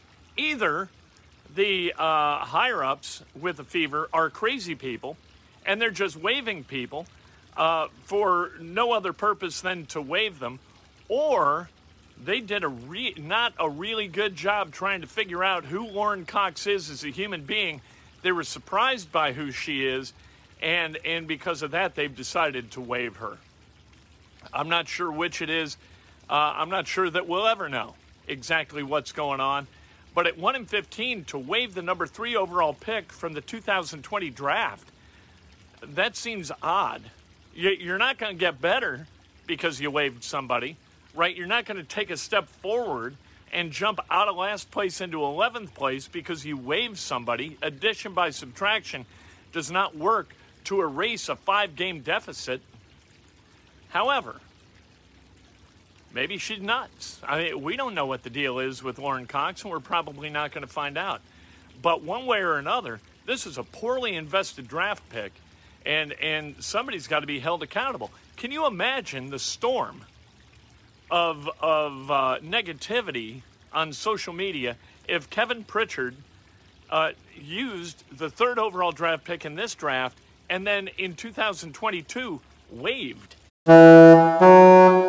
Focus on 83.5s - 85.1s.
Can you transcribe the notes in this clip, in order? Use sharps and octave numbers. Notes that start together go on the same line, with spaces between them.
E3
F#3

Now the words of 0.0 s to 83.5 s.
Either the uh, higher ups with the fever are crazy people, and they're just waving people uh, for no other purpose than to wave them, or they did a re- not a really good job trying to figure out who Lauren Cox is as a human being they were surprised by who she is, and and because of that, they've decided to waive her. I'm not sure which it is. Uh, I'm not sure that we'll ever know exactly what's going on. But at 1 in 15, to waive the number three overall pick from the 2020 draft, that seems odd. You're not going to get better because you waived somebody, right? You're not going to take a step forward and jump out of last place into 11th place because you waived somebody. Addition by subtraction does not work to erase a five game deficit. However, maybe she's nuts. I mean, we don't know what the deal is with Lauren Cox, and we're probably not going to find out. But one way or another, this is a poorly invested draft pick, and, and somebody's got to be held accountable. Can you imagine the storm of, of uh, negativity on social media if Kevin Pritchard uh, used the third overall draft pick in this draft and then in 2022 waived,